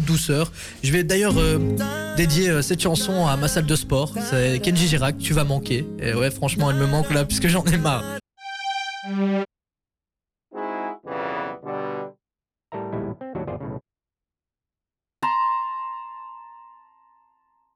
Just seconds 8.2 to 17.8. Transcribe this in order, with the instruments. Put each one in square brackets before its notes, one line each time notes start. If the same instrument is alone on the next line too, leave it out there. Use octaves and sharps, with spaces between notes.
[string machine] G5
G3
[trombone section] G#3 C4 D#4 E4 F#4 G#4
B1 F2 C#3 E3 G3 B3
B2 D3 G3
[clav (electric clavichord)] A2 G3 A4 A#4 E5 A#5
A#1 D#2 A2 G3 G#3 E4
C4
D#2 A2 F#3 D4 F#4 G4
G#1 E2 F4 G#4 C5 D5
B1 A2 C#3
[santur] A5 A#5 C6